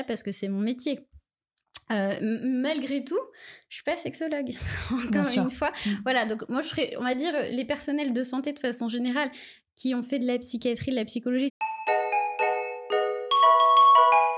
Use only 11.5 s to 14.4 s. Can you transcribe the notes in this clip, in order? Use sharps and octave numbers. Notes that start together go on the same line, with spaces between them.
A5
G#4 B4 D#5 F#5 A5
G#5
G#4 B4 D#5 F#5 A5
G#4 B4 D#5 F#5
C#6
B4 E5 B5
C#6
C#6
B4 E5 B5
G#5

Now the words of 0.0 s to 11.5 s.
parce que c'est mon métier. Euh, malgré tout, je suis pas sexologue. Encore une fois, mm. voilà. Donc moi, je serais, on va dire, les personnels de santé de façon générale qui ont fait de la psychiatrie, de la psychologie,